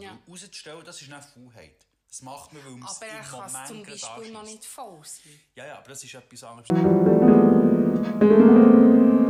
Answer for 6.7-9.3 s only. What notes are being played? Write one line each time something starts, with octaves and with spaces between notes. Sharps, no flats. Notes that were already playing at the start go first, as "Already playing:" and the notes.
Already playing: E3 F#3
F3 G3
G3 A3
B3
G#3 A#3
G#3
A3
A#3
B3
A#3 C4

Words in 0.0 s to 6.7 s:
Ja. Weil rauszustellen, das ist nicht Faulheit. Das macht man, weil man Aber er kann es zum Beispiel noch nicht voll sein. Ja, ja, aber das ist etwas anderes.